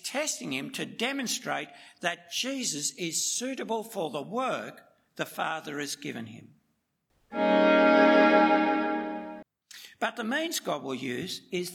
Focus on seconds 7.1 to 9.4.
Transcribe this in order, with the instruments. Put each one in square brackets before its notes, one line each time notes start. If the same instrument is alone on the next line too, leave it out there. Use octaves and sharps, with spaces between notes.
[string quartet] G3 A#3 C#4 D#4 G#4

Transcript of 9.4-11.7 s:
But the means God will use is